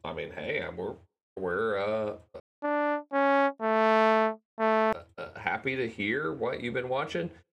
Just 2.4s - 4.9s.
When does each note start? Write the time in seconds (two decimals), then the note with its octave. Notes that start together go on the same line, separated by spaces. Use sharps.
2.63 D4
3.13 C#4
3.62 A3
4.60 A3